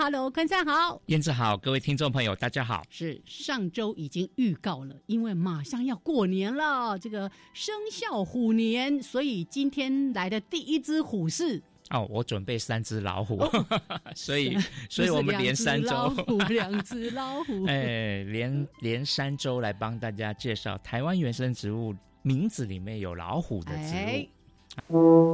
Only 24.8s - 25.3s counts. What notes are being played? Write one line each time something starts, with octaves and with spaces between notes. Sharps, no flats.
E3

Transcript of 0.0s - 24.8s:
Hello，坤灿好，燕子好，各位听众朋友大家好。是上周已经预告了，因为马上要过年了，这个生肖虎年，所以今天来的第一只虎是。哦，我准备三只老虎，所以，所以我们连三周，两只老虎，哎，连连三周来帮大家介绍台湾原生植物名字里面有老虎的植物。